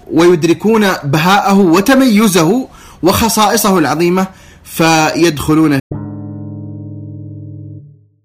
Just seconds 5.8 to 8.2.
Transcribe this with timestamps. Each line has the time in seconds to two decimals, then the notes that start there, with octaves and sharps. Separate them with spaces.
5.91 G#2 D3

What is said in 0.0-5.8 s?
ويدركون بهاءه وتميزه وخصائصه العظيمة فيدخلون